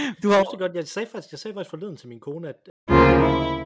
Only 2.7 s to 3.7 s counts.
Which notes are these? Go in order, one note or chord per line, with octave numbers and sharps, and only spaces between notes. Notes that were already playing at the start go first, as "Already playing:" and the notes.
D2 C#3 F3 A#3 F4
E4